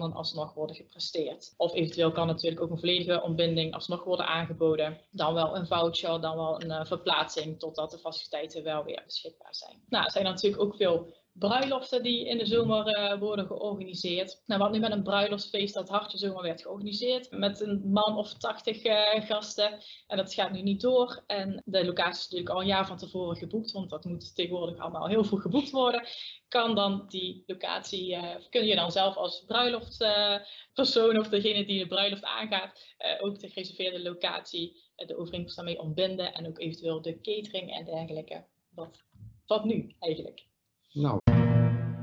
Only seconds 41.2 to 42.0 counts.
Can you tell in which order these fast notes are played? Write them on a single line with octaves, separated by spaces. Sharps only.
A#2 E3 A#3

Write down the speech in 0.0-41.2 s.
dan alsnog worden gepresteerd. Of eventueel kan natuurlijk ook een volledige ontbinding alsnog worden aangeboden. Dan wel een voucher, dan wel een uh, verplaatsing totdat de faciliteiten wel weer beschikbaar zijn. Nou, er zijn natuurlijk ook veel bruiloften die in de zomer uh, worden georganiseerd. Nou, wat nu met een bruiloftsfeest dat hartje zomer werd georganiseerd. Met een man of tachtig uh, gasten. En dat gaat nu niet door. En de locatie is natuurlijk al een jaar van tevoren geboekt. Want dat moet tegenwoordig allemaal heel vroeg geboekt worden. Kan dan die locatie, uh, kun je dan zelf als bruiloftpersoon of degene die de bruiloft aangaat. ook de gereserveerde locatie, de overeenkomst daarmee ontbinden. En ook eventueel de catering en dergelijke. Wat nu eigenlijk? Nou,